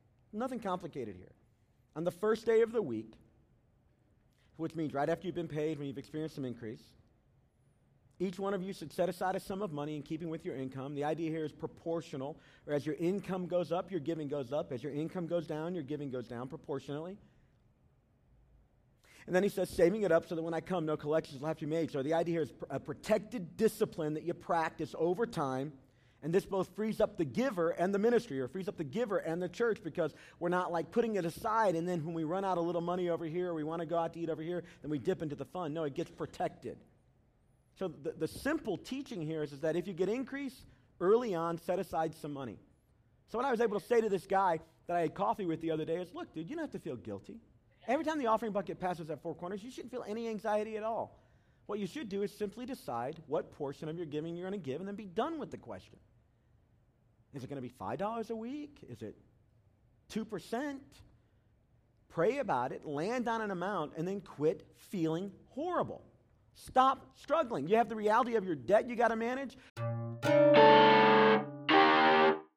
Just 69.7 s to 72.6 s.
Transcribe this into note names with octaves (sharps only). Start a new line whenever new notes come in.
A#2
C#3 D4 D#4
G#2 A4
D#3 G4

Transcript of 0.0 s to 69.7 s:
nothing complicated here. On the first day of the week, which means right after you've been paid, when you've experienced some increase, each one of you should set aside a sum of money in keeping with your income. The idea here is proportional. Or as your income goes up, your giving goes up. As your income goes down, your giving goes down proportionally. And then he says, saving it up so that when I come, no collections will have to be made. So the idea here is a protected discipline that you practice over time and this both frees up the giver and the ministry, or frees up the giver and the church, because we're not like putting it aside, and then when we run out a little money over here, or we want to go out to eat over here, then we dip into the fund. No, it gets protected. So the, the simple teaching here is, is that if you get increase early on, set aside some money. So what I was able to say to this guy that I had coffee with the other day is, look, dude, you don't have to feel guilty. Every time the offering bucket passes at four corners, you shouldn't feel any anxiety at all. What you should do is simply decide what portion of your giving you're going to give and then be done with the question. Is it going to be $5 a week? Is it 2%? Pray about it, land on an amount, and then quit feeling horrible. Stop struggling. You have the reality of your debt you got to manage.